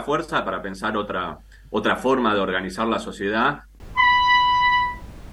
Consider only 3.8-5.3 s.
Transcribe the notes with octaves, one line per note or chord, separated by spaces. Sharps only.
B5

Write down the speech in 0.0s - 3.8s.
fuerza para pensar otra, otra forma de organizar la sociedad,